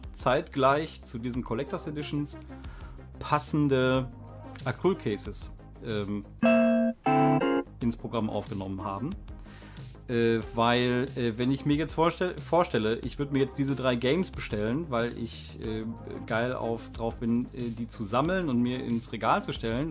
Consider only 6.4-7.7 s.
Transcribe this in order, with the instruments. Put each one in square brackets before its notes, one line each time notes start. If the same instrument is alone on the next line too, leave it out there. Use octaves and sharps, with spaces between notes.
[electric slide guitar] A#3 C5 E5
D3 C4 E4 A4 G5
C#4 F4 G#4 A#4 C5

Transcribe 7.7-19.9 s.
ins Programm aufgenommen haben. Äh, weil, äh, wenn ich mir jetzt vorstell vorstelle, ich würde mir jetzt diese drei Games bestellen, weil ich äh, geil auf, drauf bin, äh, die zu sammeln und mir ins Regal zu stellen.